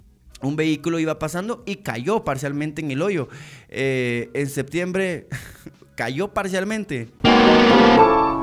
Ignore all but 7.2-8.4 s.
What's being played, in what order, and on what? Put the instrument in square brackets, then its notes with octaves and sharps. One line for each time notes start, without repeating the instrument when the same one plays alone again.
[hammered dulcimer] D#3 F#3 G#3 [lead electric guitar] A#3 B3
[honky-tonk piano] F#3 D#5 [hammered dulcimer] D#4 A4
[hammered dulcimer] C#3 F3 F5 [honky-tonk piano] G3 A3
[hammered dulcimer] E4 C#6 [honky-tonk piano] A4 A5 D6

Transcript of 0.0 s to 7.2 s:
un vehículo iba pasando y cayó parcialmente en el hoyo. Eh, en septiembre cayó parcialmente.